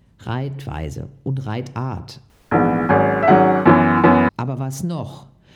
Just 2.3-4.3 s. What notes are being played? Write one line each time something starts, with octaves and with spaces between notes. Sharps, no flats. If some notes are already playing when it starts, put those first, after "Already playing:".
A#1 G#2 E3 B3
G#1 G#2 F#3 C#4 G#5
E5
G#1 G#2 F#3 C#4 F#5
F#2 E3 B3
F#2 E3 B3